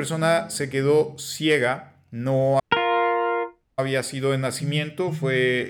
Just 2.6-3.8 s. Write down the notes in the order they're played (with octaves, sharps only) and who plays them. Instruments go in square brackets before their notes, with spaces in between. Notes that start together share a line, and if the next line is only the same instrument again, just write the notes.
[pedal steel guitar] F4 A#4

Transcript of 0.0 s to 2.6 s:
persona se quedó ciega, no